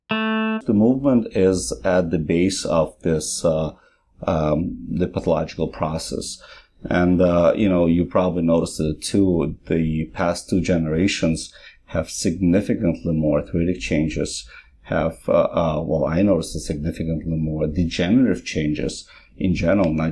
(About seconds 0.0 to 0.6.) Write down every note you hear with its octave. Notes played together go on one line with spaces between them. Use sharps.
A3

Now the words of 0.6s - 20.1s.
the movement is at the base of this uh, um, the pathological process. And uh, you know, you probably noticed it too. The past two generations have significantly more arthritic changes. Have uh, uh, well, I noticed significantly more degenerative changes in general, not